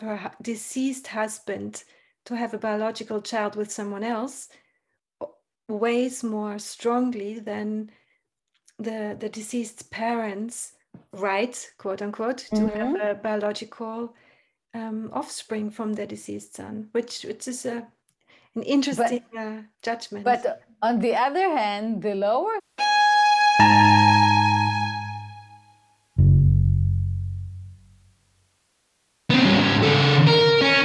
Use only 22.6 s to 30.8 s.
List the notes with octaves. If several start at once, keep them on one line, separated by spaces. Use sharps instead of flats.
G#5
G#2 A5 A#5
F#1
B3 C4
G3 C#4
G#2 C#4
C#3 A4
A#4
C#4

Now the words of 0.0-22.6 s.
her deceased husband to have a biological child with someone else weighs more strongly than the the deceased parents' right, quote unquote, to mm-hmm. have a biological um, offspring from their deceased son, which which is a an interesting but, uh, judgment. But on the other hand, the lower